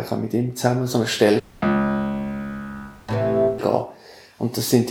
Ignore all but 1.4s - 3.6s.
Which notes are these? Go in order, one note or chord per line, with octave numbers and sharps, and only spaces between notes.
C#2
A2 C3 E3